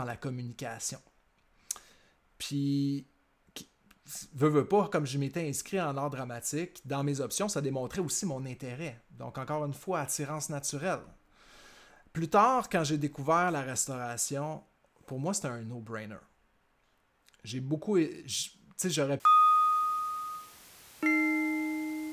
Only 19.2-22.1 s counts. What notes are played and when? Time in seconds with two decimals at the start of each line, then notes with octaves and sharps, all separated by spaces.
19.25 D#6
21.03 D#4 C7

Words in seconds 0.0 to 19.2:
la communication. Puis, veux, veux pas, comme je m'étais inscrit en art dramatique, dans mes options, ça démontrait aussi mon intérêt. Donc, encore une fois, attirance naturelle. Plus tard, quand j'ai découvert la restauration, pour moi, c'était un no-brainer. J'ai beaucoup. Tu sais, j'aurais